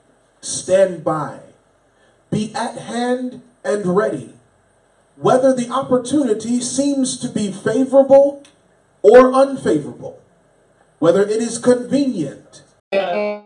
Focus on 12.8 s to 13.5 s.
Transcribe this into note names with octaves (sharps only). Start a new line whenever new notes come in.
G3
F#3
F3
G#3